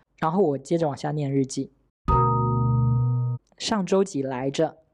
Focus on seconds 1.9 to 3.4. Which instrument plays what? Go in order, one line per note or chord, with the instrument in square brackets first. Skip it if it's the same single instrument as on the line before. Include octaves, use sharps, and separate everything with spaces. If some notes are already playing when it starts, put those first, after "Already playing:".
[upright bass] D2 [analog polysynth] B2 [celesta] A#4 A#5 D#6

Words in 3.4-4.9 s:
上周几来着？